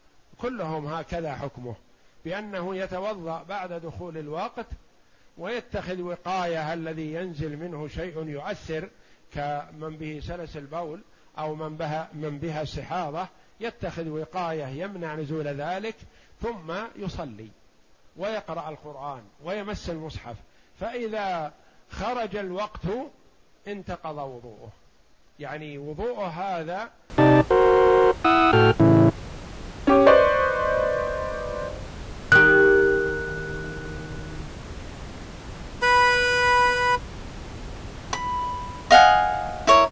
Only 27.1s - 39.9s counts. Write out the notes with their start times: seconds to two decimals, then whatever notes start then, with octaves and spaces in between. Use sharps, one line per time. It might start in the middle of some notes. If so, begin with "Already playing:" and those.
27.18 C3 D#4 G4 D5 A5
27.51 F#4 A#4 C5
28.25 E4 F#5 D#6 E6
28.53 A2 F#4 A4 G5 F6
28.80 A2 C#3 E3 E4
29.87 C#4 G4
30.06 B4 C5 D5 D#5 C#6 F#6
32.32 D#3 G4 F#6
35.82 B4 B5
38.13 B5
38.91 D#5 F5 F#5 G#5
39.67 E4 A#4 C#5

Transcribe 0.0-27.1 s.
كلهم هكذا حكمه. بأنه يتوضأ بعد دخول الوقت ويتخذ وقاية الذي ينزل منه شيء يؤثر كمن به سلس البول. أو من بها من بها استحاضة يتخذ وقاية يمنع نزول ذلك ثم يصلي ويقرأ القرآن ويمس المصحف فإذا خرج الوقت انتقض وضوءه. يعني وضوءه هذا